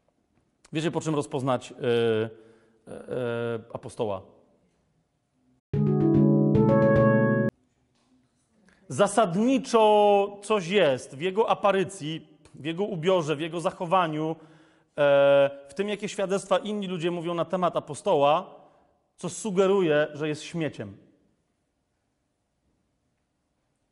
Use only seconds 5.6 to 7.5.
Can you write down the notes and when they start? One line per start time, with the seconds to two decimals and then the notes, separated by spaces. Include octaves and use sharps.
5.74 D3 G#3 G#4
5.87 F#4
6.00 E4
6.14 D3 G#3 C#4
6.55 B2 A3 A4
6.69 C#5
6.82 C#5
6.96 B2 A3 C#5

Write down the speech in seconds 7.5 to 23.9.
Zasadniczo coś jest w jego aparycji, w jego ubiorze, w jego zachowaniu, w tym, jakie świadectwa inni ludzie mówią na temat apostoła, co sugeruje, że jest śmieciem.